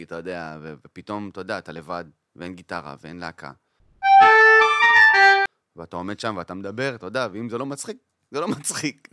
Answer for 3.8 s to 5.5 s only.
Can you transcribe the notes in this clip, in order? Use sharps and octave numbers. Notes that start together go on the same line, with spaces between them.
G5
A4
D6
A#5
A5
G4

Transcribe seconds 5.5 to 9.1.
ואתה עומד שם ואתה מדבר, אתה יודע, ואם זה לא מצחיק, זה לא מצחיק.